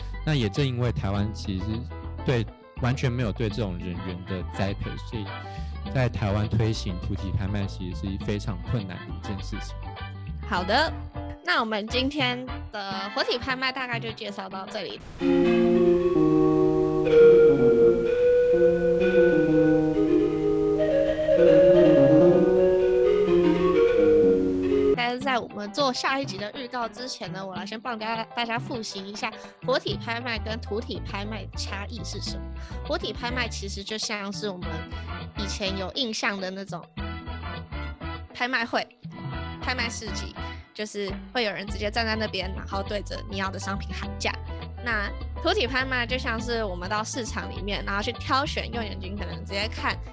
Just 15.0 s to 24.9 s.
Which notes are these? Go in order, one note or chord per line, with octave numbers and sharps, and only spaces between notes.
F3 C#4
A#3
F#4
F4
F#4
D#3
B4
A#4
F#3
F3
D#3
C#3
B2
A#2
F3
B4
F3
F#3 B4
F3
D#3
D#3
D#3 G#4
F4
G#4
G#4
D#5
C#5
D#5
D#5
C#5
F3 B4
D#3 C#5
F3
F3 D#5
D#3 C#5
C#3
D#3
F3
F#3 B4
C#5
B4
G#4
F3 F4
D#4
G#4
F#4
A#4
B4
G#2 A#4
F#2
F#4
G#4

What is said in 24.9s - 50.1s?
但是在我们做下一集的预告之前呢，我来先帮大家大家复习一下活体拍卖跟土体拍卖的差异是什么。活体拍卖其实就像是我们以前有印象的那种拍卖会、拍卖市集，就是会有人直接站在那边，然后对着你要的商品喊价。那土体拍卖就像是我们到市场里面，然后去挑选，用眼睛可能直接看，